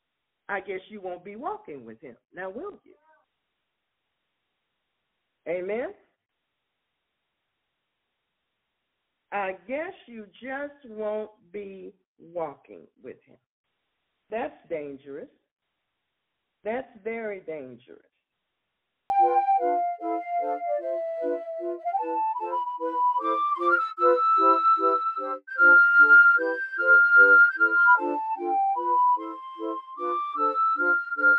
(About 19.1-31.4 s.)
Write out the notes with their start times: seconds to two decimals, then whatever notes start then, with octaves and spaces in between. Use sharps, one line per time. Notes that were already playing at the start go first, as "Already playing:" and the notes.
Already playing: G5
19.19 F4 B4
19.58 D4 F4 B4 F5
19.98 E4 A4 C5 F5
20.38 D4 A4 C5
20.67 D5
20.78 F4 C5 E5
21.18 D4 F4 B4
21.58 F4 B4
21.76 E5
21.83 F5
21.91 G5
21.98 E4 B4 A5
22.34 B5
22.37 F4 A4 C5 A5
22.51 B5
22.64 B5
22.77 E4 B4 B5
23.17 E4 A4 C5 D6
23.53 C6
23.57 F4 C5 D6
23.68 F6
23.77 E6
23.97 F4 B4 E6
24.37 E4 G4 C5
24.77 E4 G4 B4
25.18 D4 G4 C5
25.48 G6
25.57 D4 F4 C5 F6
25.97 D4 F4 A4
26.36 E4 G4 B4 G6
26.77 F4 A4 C5 F6
27.17 D4 G4 B4
27.48 G6
27.56 E4 A4 C5 F6
27.76 C6
27.85 B5
27.96 D4 F4 A4 C5 A5
28.36 D4 F4 A4 G5
28.75 F4 B4 B5
29.16 E4 A4 C5 C6
29.56 E4 A4 C5
29.95 D4 F4 B4 D6
30.35 D4 A4 C5 E6
30.75 D4 F4 C5 F6
31.15 D4 A4 C5 F6